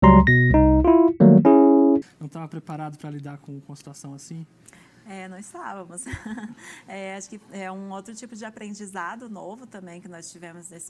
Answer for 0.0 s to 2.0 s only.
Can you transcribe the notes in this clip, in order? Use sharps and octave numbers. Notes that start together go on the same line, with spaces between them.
C#2 F#3 G3 A#5 C6
B2 A#6
C2 D#4
E4 F4
D#3 F#3 G3 A3 A#3
C#4 E4 G#4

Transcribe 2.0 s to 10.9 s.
não estava preparado para lidar com, com uma situação assim? É, não estávamos. É, acho que é um outro tipo de aprendizado novo também que nós tivemos nesse